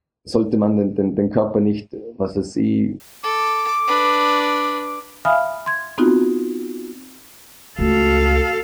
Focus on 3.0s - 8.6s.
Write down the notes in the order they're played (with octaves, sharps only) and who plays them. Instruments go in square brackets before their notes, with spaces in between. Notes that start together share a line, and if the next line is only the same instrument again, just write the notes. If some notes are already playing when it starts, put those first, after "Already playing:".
[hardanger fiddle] A4 [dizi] D6
[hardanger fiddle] D4 B4
[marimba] E5 F5 G#5 B5 D#6 F6
C6 G#6
B3 C4 D#4 F4 F#4
[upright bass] C#2 A3 [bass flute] F#4 [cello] A4 F5